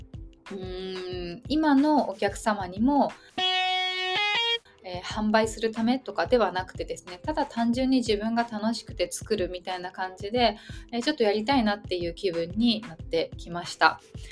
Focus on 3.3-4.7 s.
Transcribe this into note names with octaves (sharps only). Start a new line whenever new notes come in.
F#4
G#4
A#4